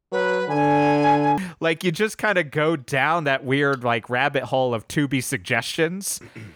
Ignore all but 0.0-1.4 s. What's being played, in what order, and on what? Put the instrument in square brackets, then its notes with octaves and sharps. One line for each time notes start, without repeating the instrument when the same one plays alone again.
[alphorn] F#3 [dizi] B4
[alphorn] D3 [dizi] G#5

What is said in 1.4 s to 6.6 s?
like you just kind of go down that weird like rabbit hole of Tubi suggestions,